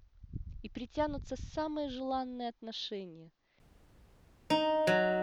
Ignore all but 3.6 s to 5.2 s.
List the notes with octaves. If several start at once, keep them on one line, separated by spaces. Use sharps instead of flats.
D#4
F#3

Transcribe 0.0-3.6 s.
И притянутся самые желанные отношения